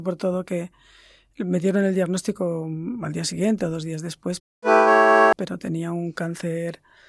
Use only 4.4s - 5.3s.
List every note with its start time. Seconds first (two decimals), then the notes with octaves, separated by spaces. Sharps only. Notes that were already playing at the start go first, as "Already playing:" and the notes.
4.64 A3 E4 G4 B4
4.87 C#5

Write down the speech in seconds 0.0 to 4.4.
por todo, que me dieron el diagnóstico al día siguiente o dos días después,